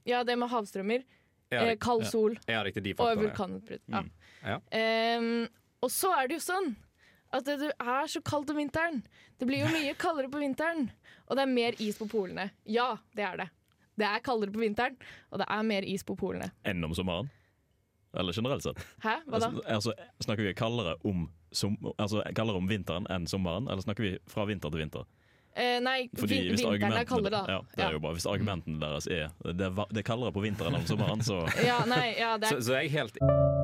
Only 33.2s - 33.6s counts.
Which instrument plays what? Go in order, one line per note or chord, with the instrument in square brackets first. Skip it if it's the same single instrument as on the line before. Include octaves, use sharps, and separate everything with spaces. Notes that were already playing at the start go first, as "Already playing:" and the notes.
Already playing: [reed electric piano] E2 C#3 C#5 E5
D5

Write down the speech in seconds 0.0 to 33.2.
Ja, det med havstrømmer, Ja, eh, kald sol Ja, riktig, de og vulkanutbrudd. Ja. Ja. Ehm, og så er det jo sånn at det er så kaldt om vinteren. Det blir jo mye kaldere på vinteren, og det er mer is på polene. Ja, det er det. Det er kaldere på vinteren, og det er mer is på polene. Enn om sommeren? Eller generelt sett? Hæ, hva da? Altså, altså, snakker vi kaldere om, som, altså, kaldere om vinteren enn sommeren, eller snakker vi fra vinter til vinter? Eh, nei, Fordi vin vinteren er kaldere, da. Ja, det er jo bare, hvis argumentene deres er det er, det er kaldere på vinteren enn om sommeren, så Ja, nei, ja, det Så, er så jeg er helt